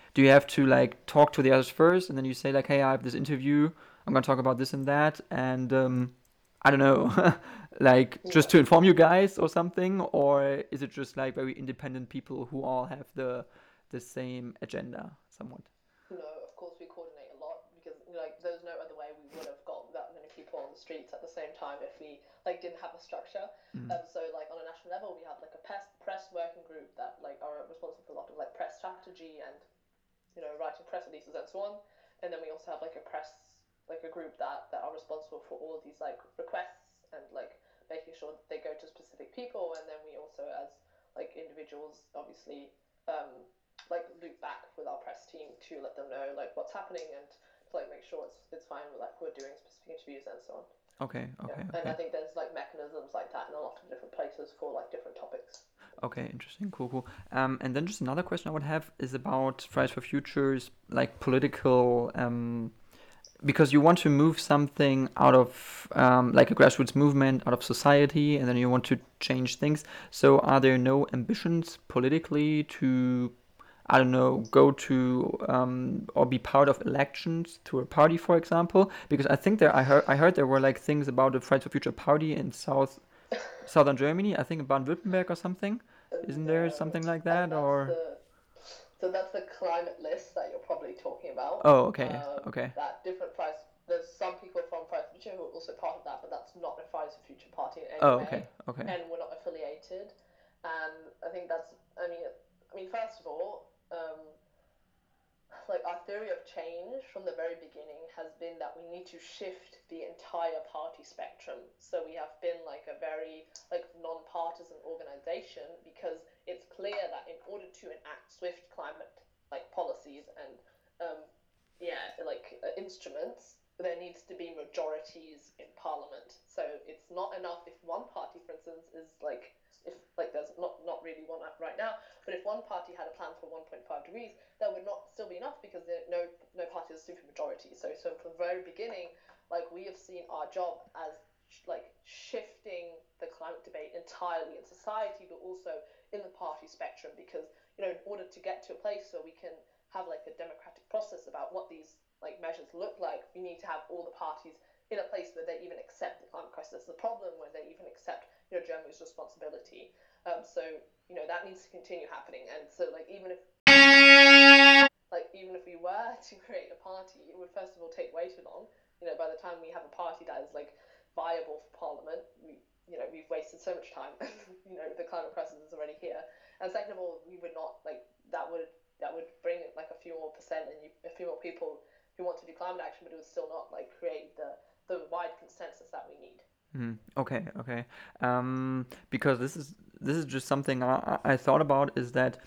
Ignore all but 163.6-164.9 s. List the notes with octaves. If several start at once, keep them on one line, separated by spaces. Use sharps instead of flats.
C#4